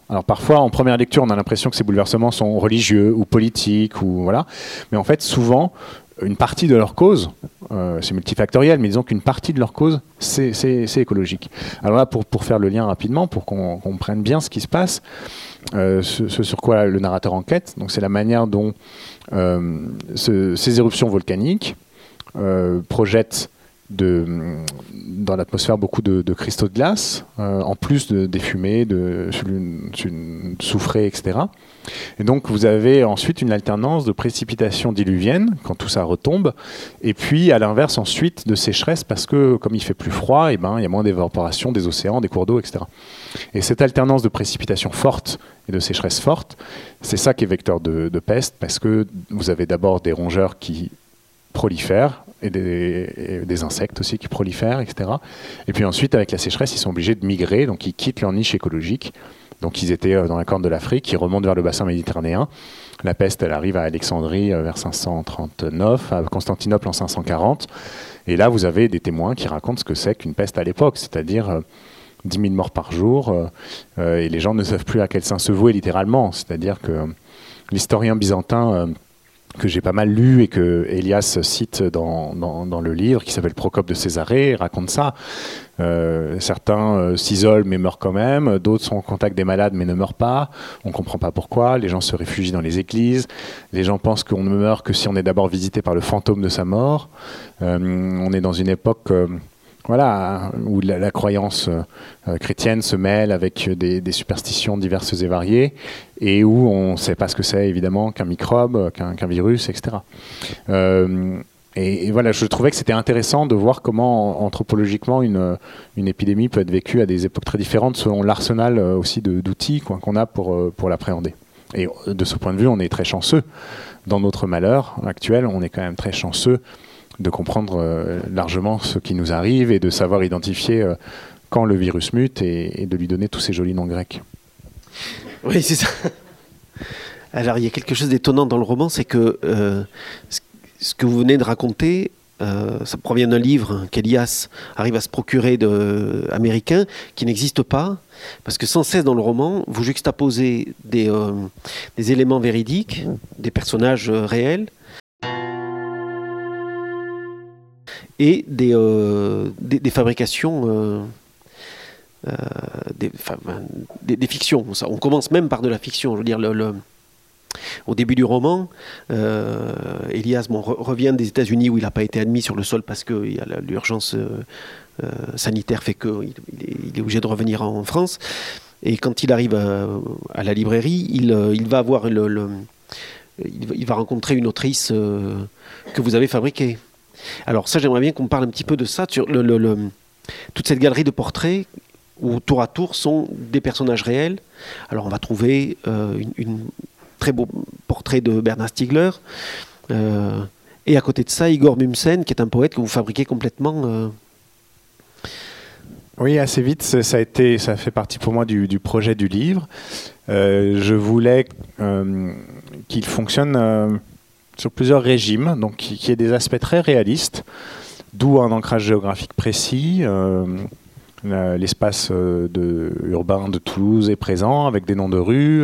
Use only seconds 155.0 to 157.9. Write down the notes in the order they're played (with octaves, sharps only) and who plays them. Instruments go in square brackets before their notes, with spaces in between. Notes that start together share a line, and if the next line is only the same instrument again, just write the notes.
[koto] B2 [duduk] F4